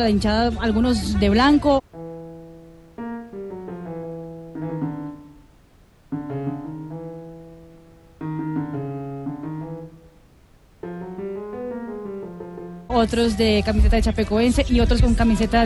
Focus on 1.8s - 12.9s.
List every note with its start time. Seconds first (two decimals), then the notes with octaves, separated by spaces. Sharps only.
1.93 E3
2.98 A#3
3.33 G3
3.50 F#3
3.68 F3
3.85 E3
4.03 E3
4.55 D#3
4.62 E3
4.69 D#3
4.82 D3
6.12 D3
6.30 C#3
6.47 D3
6.64 D#3
6.90 E3
8.21 D#3
8.39 D#3
8.56 D3
8.73 C#3
9.26 D3
9.43 D#3
9.61 E3
10.83 F3
11.01 F#3
11.18 G3
11.36 G#3
11.53 B3
11.71 A#3
11.87 G#3
12.05 G3
12.23 F3
12.40 F3
12.57 F3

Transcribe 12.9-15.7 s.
otros de camiseta de Chapecoense y otros con camiseta